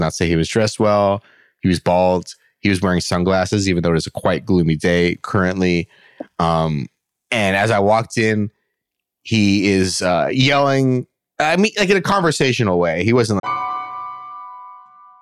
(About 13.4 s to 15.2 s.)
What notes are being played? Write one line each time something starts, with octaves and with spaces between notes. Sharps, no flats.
F#5 B5 C6 D6 C#7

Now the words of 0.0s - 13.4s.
not say he was dressed well. He was bald. He was wearing sunglasses, even though it is a quite gloomy day currently. Um, and as I walked in, he is uh, yelling. I mean, like in a conversational way. He wasn't